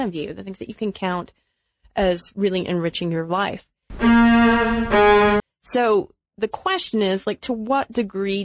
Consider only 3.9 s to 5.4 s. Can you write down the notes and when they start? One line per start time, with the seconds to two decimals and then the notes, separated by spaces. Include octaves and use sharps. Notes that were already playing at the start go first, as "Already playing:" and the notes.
4.02 A#3
4.92 G#3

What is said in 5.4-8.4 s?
So the question is like, to what degree